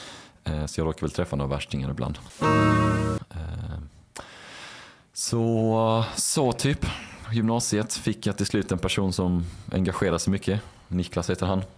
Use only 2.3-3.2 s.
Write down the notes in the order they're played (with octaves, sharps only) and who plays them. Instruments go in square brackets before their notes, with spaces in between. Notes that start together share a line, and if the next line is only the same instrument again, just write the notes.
[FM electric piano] D#2 A#4 E6 [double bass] A2 F#3 [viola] D#4 [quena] C#6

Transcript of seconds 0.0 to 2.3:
Eh, så jag råkar väl träffa några värstingar ibland.